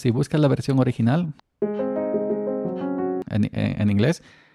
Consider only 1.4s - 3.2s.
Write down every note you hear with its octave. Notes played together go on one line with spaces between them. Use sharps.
G#3
C4
D#4
G#3
G#3
C4
F#3
C#4
F#4